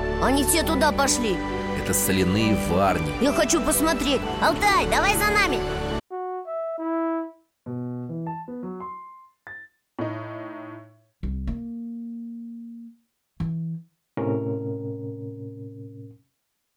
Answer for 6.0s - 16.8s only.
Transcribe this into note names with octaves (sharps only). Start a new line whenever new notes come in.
F#4
E5
E4
B2
E3
A5
B3
F#3
C6
A6
A2 D#4
C2
A#3
E3
A2 C3 C#4 A#4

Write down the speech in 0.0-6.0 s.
Они все туда пошли. Это соляные варни. Я хочу посмотреть. Алтай, давай за нами.